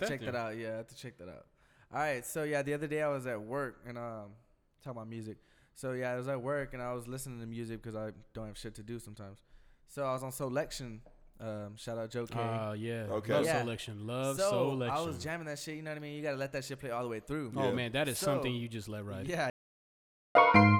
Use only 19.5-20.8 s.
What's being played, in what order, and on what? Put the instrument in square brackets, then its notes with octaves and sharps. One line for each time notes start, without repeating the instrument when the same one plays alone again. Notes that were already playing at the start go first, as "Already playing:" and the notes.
[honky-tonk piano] A#4 B4 F5 [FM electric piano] D#5 C#6
[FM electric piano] G#2 F5 C7 [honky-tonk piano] C6 D7